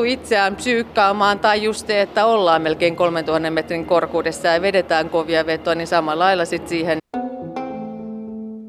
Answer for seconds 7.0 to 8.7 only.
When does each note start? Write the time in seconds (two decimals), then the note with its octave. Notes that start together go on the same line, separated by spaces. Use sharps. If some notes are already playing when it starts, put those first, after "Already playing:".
7.13 B3 C4
7.42 E3
7.56 C4
7.70 A3
7.99 A3
8.28 A3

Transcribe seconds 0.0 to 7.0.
itseään psyykkaamaan tai just se, että ollaan melkein 3000 metrin korkuudessa ja vedetään kovia vetoa, niin samalla lailla sitten siihen